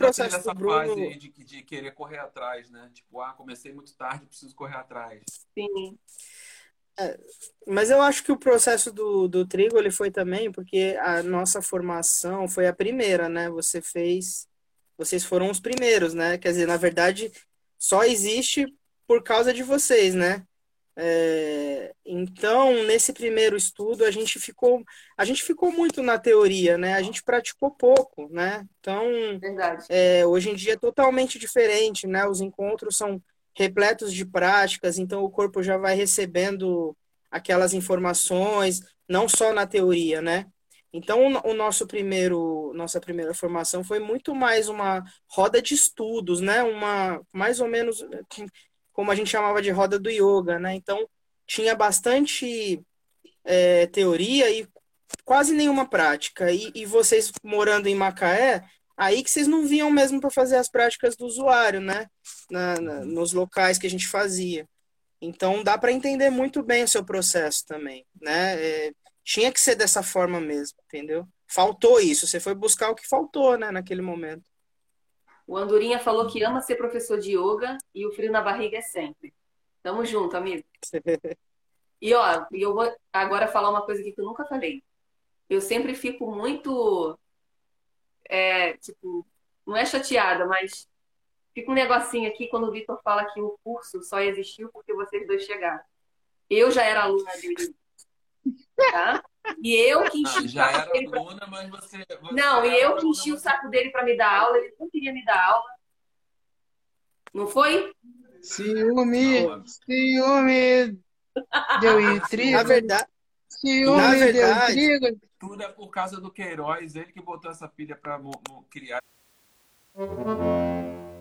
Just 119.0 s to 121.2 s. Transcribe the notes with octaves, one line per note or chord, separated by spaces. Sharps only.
G3
F2
B2
A3
F2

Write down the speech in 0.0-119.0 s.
processo essa Bruno... fase de, de querer correr atrás, né? Tipo, ah, comecei muito tarde, preciso correr atrás. Sim. É, mas eu acho que o processo do, do trigo ele foi também porque a nossa formação foi a primeira, né? Você fez, vocês foram os primeiros, né? Quer dizer, na verdade, só existe por causa de vocês, né? É, então, nesse primeiro estudo, a gente ficou, a gente ficou muito na teoria, né? A gente praticou pouco, né? Então, é, hoje em dia é totalmente diferente, né? Os encontros são repletos de práticas, então o corpo já vai recebendo aquelas informações, não só na teoria, né? Então, o nosso primeiro, nossa primeira formação foi muito mais uma roda de estudos, né? Uma, mais ou menos, como a gente chamava de roda do yoga, né? Então, tinha bastante é, teoria e quase nenhuma prática. E, e, vocês morando em Macaé, aí que vocês não vinham mesmo para fazer as práticas do usuário, né? Na, na, nos locais que a gente fazia. Então, dá para entender muito bem o seu processo também, né? É, tinha que ser dessa forma mesmo, entendeu? Faltou isso, você foi buscar o que faltou, né, naquele momento. O Andorinha falou que ama ser professor de yoga e o frio na barriga é sempre. Tamo junto, amigo. e ó, eu vou agora falar uma coisa aqui que eu nunca falei. Eu sempre fico muito. É, tipo, não é chateada, mas fica um negocinho aqui quando o Vitor fala que o curso só existiu porque vocês dois chegaram. Eu já era aluna dele. Tá? E eu que enchi ah, já o saco dele. Pra... Aluna, mas você, você não, e eu que enchi o saco dele para me dar aula, ele não queria me dar aula. Não foi? Ciúme, ciúme deu intriga. Na verdade, ciúme na verdade, deu intriga. Tudo é por causa do Queiroz, ele que botou essa pilha para criar